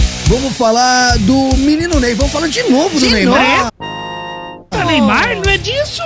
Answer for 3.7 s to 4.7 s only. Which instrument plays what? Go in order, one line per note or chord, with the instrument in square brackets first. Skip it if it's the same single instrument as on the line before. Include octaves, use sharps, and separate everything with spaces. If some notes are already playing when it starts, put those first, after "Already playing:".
[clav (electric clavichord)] G#1 D#3 C5 [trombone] F3 [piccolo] A#5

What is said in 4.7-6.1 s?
Treta, Neymar, não é disso?